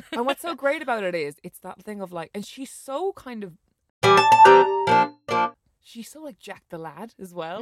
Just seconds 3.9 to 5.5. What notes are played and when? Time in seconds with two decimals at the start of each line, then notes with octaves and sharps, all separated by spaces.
4.03 E3 G3 G#5
4.17 A5
4.32 A5
4.45 E3 G3 C4 A#5
4.87 F3 A#3 D4
5.29 F3 A#3 D4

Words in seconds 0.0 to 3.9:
And what's so great about it is it's that thing of like, and she's so kind of,